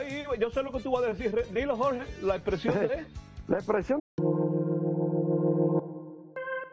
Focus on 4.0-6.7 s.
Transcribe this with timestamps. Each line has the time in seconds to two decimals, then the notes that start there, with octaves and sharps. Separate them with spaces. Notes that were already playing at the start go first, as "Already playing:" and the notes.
4.18 D#3 F3
6.36 C5